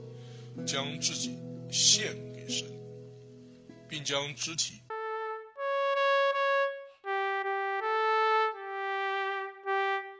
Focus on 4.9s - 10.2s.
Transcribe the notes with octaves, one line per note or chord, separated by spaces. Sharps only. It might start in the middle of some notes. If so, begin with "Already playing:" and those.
Already playing: A4
C#5
C#5
C#5
G4
G4
A4
G4
G4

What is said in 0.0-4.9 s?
人，将自己献给神，并将肢体